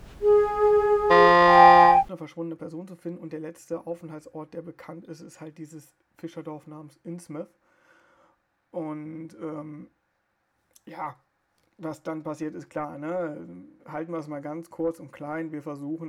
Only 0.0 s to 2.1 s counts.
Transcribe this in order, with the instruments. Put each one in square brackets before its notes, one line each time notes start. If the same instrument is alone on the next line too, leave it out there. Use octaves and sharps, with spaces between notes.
[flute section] G#4
[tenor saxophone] F3
[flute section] G5 G#5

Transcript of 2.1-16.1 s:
eine verschwundene Person zu finden und der letzte Aufenthaltsort, der bekannt ist, ist halt dieses Fischerdorf namens Innsmouth. Und ähm, ja, was dann passiert, ist klar. Ne? Halten wir es mal ganz kurz und klein. Wir versuchen